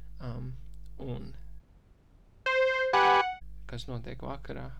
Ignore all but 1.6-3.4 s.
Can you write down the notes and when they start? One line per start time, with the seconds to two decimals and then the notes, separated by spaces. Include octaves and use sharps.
2.46 C5
2.93 G4 B4 F#5 G#5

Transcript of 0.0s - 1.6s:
Um, un